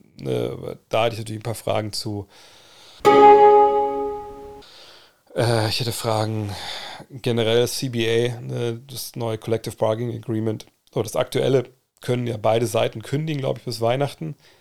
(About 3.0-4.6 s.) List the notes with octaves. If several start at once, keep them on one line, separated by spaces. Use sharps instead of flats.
C#4 G#4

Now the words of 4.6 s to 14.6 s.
Äh, ich hätte Fragen generell CBA, ne, das neue Collective Bargaining Agreement. So, das aktuelle können ja beide Seiten kündigen, glaube ich, bis Weihnachten